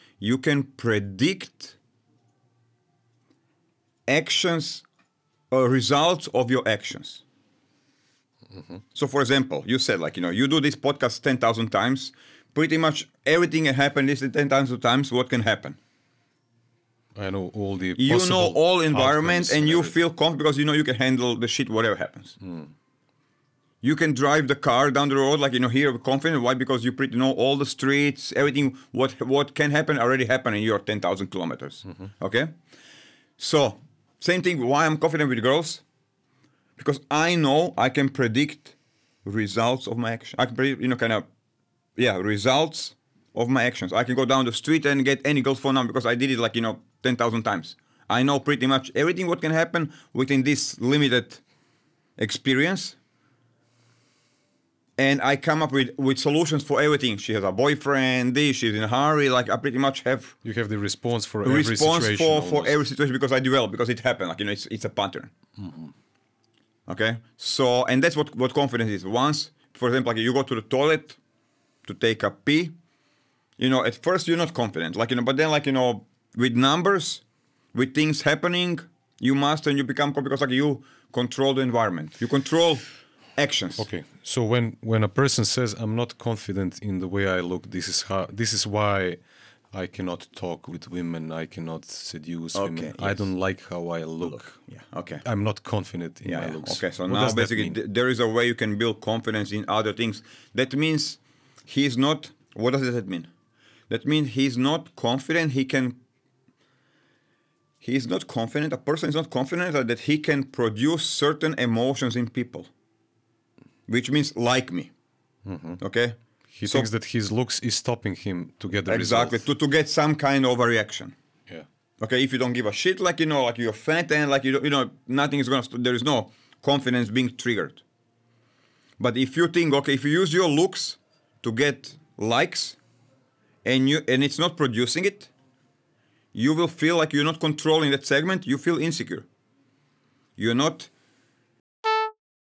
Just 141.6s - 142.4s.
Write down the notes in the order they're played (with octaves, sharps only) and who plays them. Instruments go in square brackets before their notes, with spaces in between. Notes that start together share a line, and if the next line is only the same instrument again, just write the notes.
[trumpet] A4